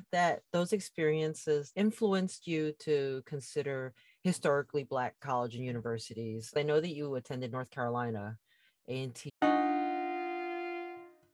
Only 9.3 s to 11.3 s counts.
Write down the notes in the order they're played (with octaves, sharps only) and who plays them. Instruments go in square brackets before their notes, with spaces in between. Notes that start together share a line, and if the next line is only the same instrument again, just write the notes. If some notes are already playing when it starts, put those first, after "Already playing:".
[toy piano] D4 D#5 C#6 [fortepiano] D#4 [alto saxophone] F4 [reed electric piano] F#5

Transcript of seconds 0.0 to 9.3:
that those experiences influenced you to consider historically Black college and universities? I know that you attended North Carolina A&T